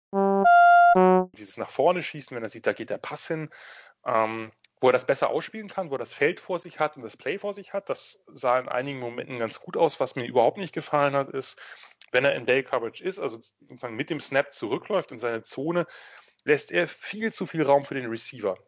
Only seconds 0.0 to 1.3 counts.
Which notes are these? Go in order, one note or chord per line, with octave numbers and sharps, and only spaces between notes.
G3
F5
F#3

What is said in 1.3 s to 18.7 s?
dieses nach vorne schießen, wenn er sieht, da geht der Pass hin, ähm, wo er das besser ausspielen kann, wo er das Feld vor sich hat und das Play vor sich hat. Das sah in einigen Momenten ganz gut aus. Was mir überhaupt nicht gefallen hat, ist, wenn er in Bail Coverage ist, also sozusagen mit dem Snap zurückläuft in seine Zone, lässt er viel zu viel Raum für den Receiver.